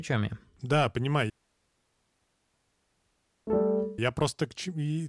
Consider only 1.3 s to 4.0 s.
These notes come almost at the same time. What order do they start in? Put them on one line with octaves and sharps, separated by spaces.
A3 A4 G3